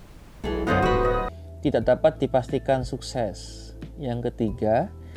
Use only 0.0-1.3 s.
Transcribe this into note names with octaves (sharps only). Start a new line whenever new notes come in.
B1 E3 G#4 A4
F#2 D3 B3 F4 C5 D#5 F#5
D1 F#4 B4 C#6
B3 D#5